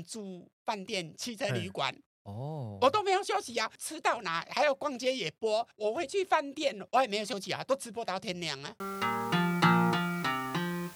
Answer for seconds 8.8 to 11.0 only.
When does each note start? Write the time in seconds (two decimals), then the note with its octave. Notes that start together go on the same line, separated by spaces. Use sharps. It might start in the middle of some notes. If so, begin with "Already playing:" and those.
Already playing: G3
9.02 A#2
9.32 F3
9.62 A#2 F3
9.93 F3
10.24 C3
10.55 F3